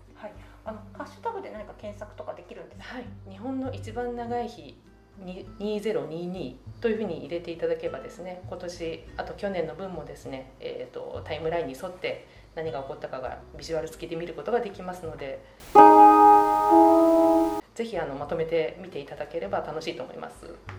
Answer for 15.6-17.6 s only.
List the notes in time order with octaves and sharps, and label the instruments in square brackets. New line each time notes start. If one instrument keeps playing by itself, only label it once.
[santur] D#4 G#4
[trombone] E4